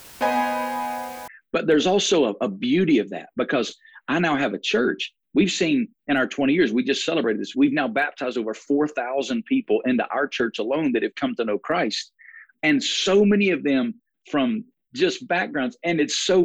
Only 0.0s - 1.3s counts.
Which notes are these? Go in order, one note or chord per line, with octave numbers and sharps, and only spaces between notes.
B3 C5 D#5 G#5 B5